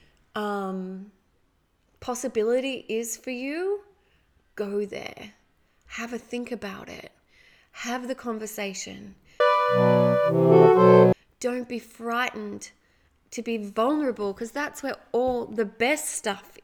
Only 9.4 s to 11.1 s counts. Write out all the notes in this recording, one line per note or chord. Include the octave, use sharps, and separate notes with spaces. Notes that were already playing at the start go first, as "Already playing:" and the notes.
Already playing: B4 D5
B2 F#3
C3 E3
F#4 A4
B2 F#3 A4 C5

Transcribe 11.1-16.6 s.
Don't be frightened to be vulnerable because that's where all the best stuff